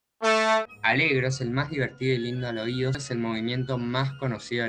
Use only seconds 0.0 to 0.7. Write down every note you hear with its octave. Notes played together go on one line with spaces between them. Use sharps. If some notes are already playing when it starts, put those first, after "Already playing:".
A3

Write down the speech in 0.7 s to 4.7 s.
Alegro es el más divertido y lindo al oído, es el movimiento más conocido de